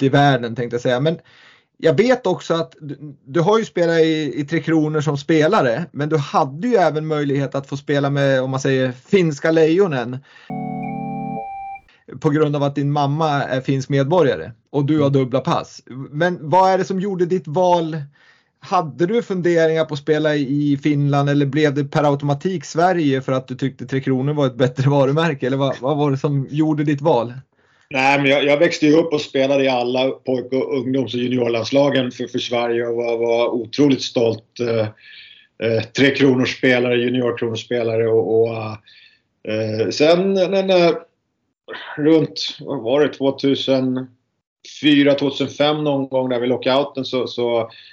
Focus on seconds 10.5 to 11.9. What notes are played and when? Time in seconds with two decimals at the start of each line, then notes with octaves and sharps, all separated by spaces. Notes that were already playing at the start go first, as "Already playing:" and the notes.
Already playing: D3 F#3 A3 C4 F#5
10.83 G5